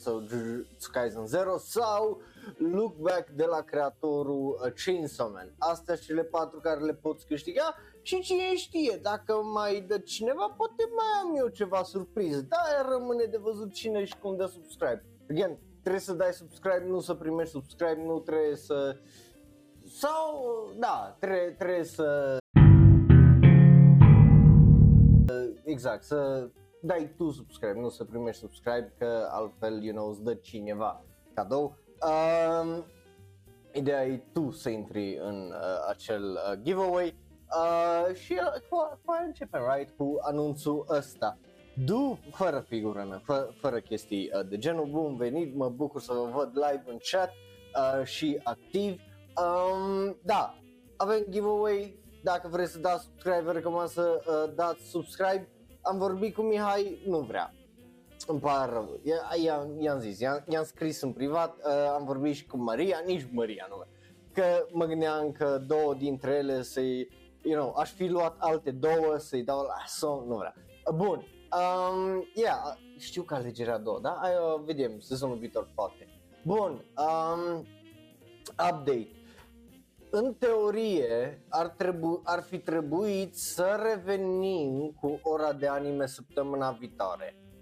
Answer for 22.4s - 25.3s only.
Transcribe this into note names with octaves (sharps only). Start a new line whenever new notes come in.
G1 C2 G#2
E2 C3
C#3 F3
D1 G#1 G#2 D#3